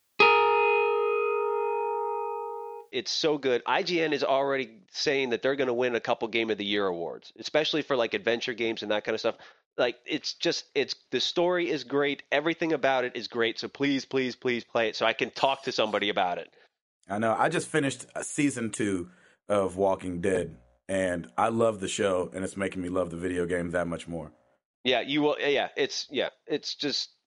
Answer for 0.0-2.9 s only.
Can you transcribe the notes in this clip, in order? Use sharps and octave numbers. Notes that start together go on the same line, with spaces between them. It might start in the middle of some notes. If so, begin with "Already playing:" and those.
G#4 A#4